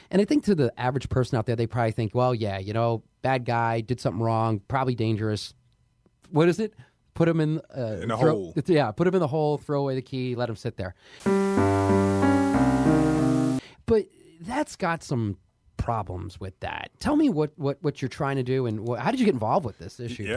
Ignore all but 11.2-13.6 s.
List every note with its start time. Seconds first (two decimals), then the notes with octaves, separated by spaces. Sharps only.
11.26 G3
11.57 G2
11.89 G3
12.22 C#4
12.54 C2
12.86 D#3
13.18 C3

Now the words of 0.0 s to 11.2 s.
And I think to the average person out there, they probably think, well, yeah, you know, bad guy did something wrong, probably dangerous what is it? Put him in uh, in a throw, hole. Yeah, put him in the hole. Throw away the key. Let him sit there.